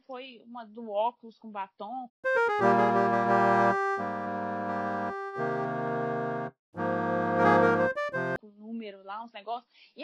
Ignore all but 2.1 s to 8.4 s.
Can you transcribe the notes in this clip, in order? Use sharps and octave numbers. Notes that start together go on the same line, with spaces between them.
C5
A#4
G#4
A#2 G3 A#3 G4
G#4
G4
G4
G4
G#2 G3 A#3
G4
C3 D#3 A#3
G#2 F3 A#3
A#4
G#4
A#4
C5
D5
C3 F3 C5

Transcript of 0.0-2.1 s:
foi uma do óculos com batom,